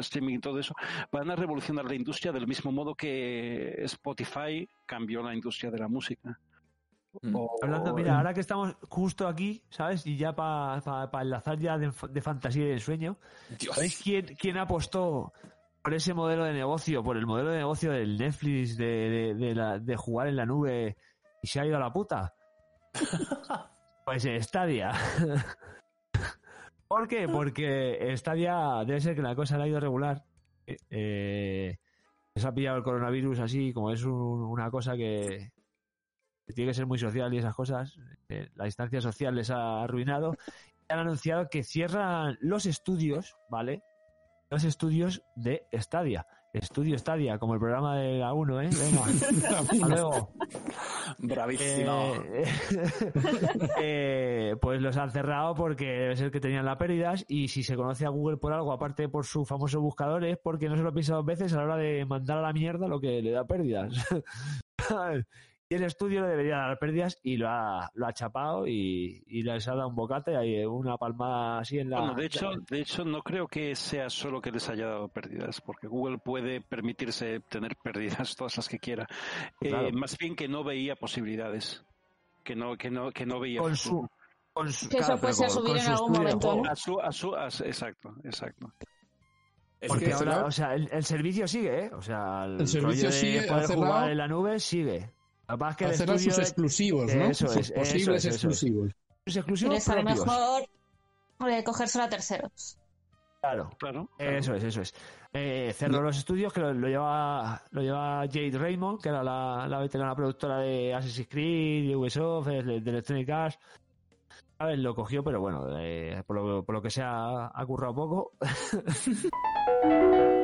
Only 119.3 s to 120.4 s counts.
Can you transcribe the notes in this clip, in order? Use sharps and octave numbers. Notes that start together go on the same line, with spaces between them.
B5
A5
G#5
B4 F#5
D#4 F#5
E5
F#4
F#5
B4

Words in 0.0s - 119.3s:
streaming y todo eso, van a revolucionar la industria del mismo modo que Spotify cambió la industria de la música. Mm. O- Hablando, mira, ahora que estamos justo aquí, ¿sabes? Y ya para enlazar ya de, de fantasía y de sueño, Dios. ¿sabéis quién, quién apostó por ese modelo de negocio, por el modelo de negocio del Netflix, de, de, de la- de jugar en la nube y se ha ido a la puta? pues Stadia. ¿Por qué? Porque Stadia debe ser que la cosa le ha ido regular. Eh, se ha pillado el coronavirus así, como es un- una cosa que, que tiene que ser muy social y esas cosas. eh, la distancia social les ha arruinado. Y han anunciado que cierran los estudios, ¿vale? Los estudios de Stadia. Estudio Stadia, como el programa de la 1, ¿eh? Venga, hasta luego. Bravísimo. Eh, eh, pues los han cerrado porque debe ser que tenían las pérdidas y si se conoce a Google por algo, aparte por su famoso buscador, es porque no se lo piensa dos veces a la hora de mandar a la mierda lo que le da pérdidas. y el estudio le debería dar pérdidas y lo ha, lo ha chapado y, y les ha dado un bocate y una palmada así en la... Bueno, de hecho, de hecho, no creo que sea solo que les haya dado pérdidas, porque Google puede permitirse tener pérdidas todas las que quiera. Eh, más bien que no veía posibilidades, que no, que no, que no veía con su... Con su Que eso fuese a subir en su algún momento. A su, a su, a su- exacto, exacto. Es Porque que ahora, o sea, el, el servicio sigue, ¿eh? O sea, el, El servicio rollo de sigue, poder jugar en la nube sigue. Lo que es el Hacer sus exclusivos, ¿no? Eso sus es, posibles es, eso es. exclusivos. sus exclusivos Les sale propios. mejor eh, cogérselo a terceros. Claro. Claro. Eso es, eso es. Eh, cerró los estudios que lo, lo lleva lo lleva Jade Raymond, que era la, la veterana productora de Assassin's Creed, de Ubisoft, de, de Electronic Arts. ¿Sabes? Lo cogió, pero bueno, eh, por, lo, por lo que sea, ha currado poco.